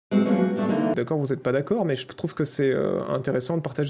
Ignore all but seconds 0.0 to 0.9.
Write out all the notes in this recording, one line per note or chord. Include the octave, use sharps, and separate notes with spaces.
G#3 C4 F#4
F3 F#3 A#3 B3 C#4
F#4
A3 C4 D4 G4
D3 E3 A#3 D#4 A#4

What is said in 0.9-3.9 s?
d'accord, vous êtes pas d'accord, mais je trouve que c'est euh, intéressant de partager